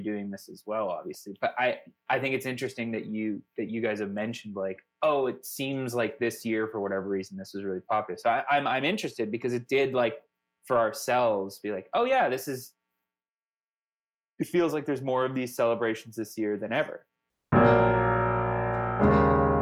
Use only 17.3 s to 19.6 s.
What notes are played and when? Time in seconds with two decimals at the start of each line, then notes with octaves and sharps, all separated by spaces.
17.52 A#1 A#2 F#3 A#3
18.99 D#2 C#3 G#3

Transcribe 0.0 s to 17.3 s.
doing this as well? Obviously, but I I think it's interesting that you that you guys have mentioned like, oh, it seems like this year for whatever reason this was really popular. So I, I'm I'm interested because it did like for ourselves be like, oh yeah, this is. It feels like there's more of these celebrations this year than ever.